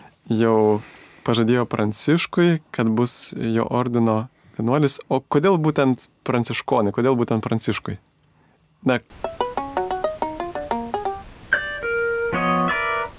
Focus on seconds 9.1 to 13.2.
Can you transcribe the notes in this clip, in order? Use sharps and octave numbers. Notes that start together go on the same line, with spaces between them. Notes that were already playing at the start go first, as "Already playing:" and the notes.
E5
B4
C#4
F#3
F#4
D#5
D#4
F4
D3
A#3
G#4
G4
D5 G6
A#4
F3 B3 C#5 D#5
A#4 B4 D5 E5